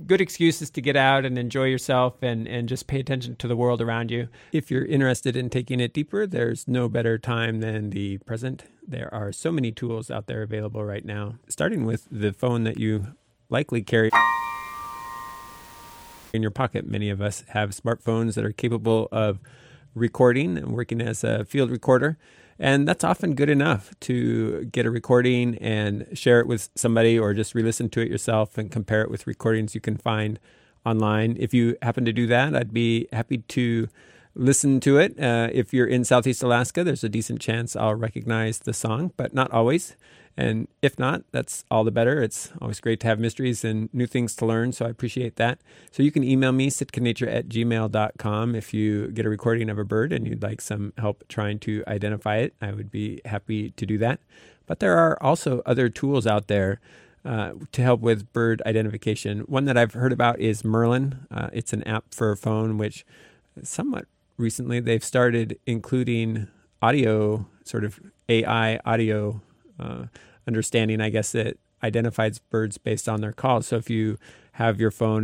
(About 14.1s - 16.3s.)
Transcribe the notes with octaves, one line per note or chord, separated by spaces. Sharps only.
A#5 C6 D6 A#6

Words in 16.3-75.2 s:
in your pocket. Many of us have smartphones that are capable of recording and working as a field recorder. And that's often good enough to get a recording and share it with somebody or just re listen to it yourself and compare it with recordings you can find online. If you happen to do that, I'd be happy to listen to it. Uh, if you're in Southeast Alaska, there's a decent chance I'll recognize the song, but not always. And if not, that's all the better. It's always great to have mysteries and new things to learn, so I appreciate that. So you can email me, sitkanature at gmail.com, if you get a recording of a bird and you'd like some help trying to identify it. I would be happy to do that. But there are also other tools out there uh, to help with bird identification. One that I've heard about is Merlin. Uh, it's an app for a phone, which somewhat recently they've started including audio, sort of AI audio uh, understanding, I guess, that identifies birds based on their calls. So if you have your phone